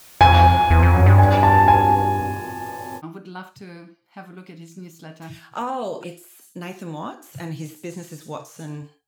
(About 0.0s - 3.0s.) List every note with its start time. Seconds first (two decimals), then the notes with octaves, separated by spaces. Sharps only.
0.21 F2 G#5
0.70 E2
0.83 F2
0.94 F#2
1.06 G2
1.18 G#5
1.43 A5
1.68 G#5